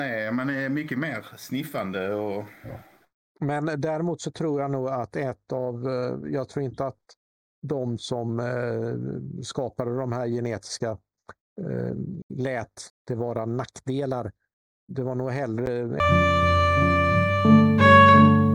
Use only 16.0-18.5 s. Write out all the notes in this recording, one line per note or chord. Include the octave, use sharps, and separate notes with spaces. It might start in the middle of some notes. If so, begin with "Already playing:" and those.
Already playing: F2 D5
C#3 F3
F2
C#3 F3
G2
D3 A3
G2 C#5
D3 A3